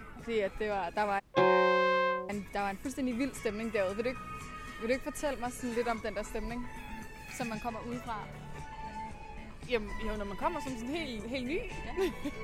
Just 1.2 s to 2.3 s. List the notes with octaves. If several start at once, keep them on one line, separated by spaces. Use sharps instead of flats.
F#3 C5 G#5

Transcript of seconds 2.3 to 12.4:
en, der var en fuldstændig vild stemning derude. Vil du ikke, vil du ikke fortælle mig sådan lidt om den der stemning, som man kommer udefra? Jamen, jo, når man kommer som sådan helt, helt ny. Ja.